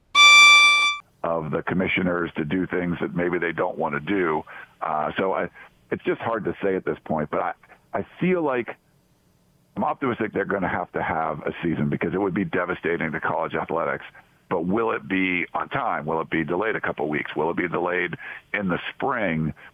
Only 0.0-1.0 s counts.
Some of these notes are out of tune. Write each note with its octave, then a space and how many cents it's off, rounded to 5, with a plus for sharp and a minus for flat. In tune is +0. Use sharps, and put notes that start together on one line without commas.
D6 -5